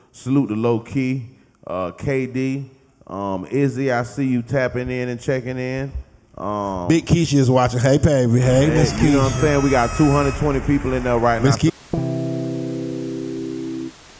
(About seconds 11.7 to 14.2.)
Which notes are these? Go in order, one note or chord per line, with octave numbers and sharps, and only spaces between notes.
C3 E3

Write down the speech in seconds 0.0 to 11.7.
Salute to Low Key, uh, KD, um, Izzy. I see you tapping in and checking in. Um, Big Keisha is watching. Hey, baby. Hey, Miss Keisha. you know what I'm saying? We got 220 people in there right Miss now.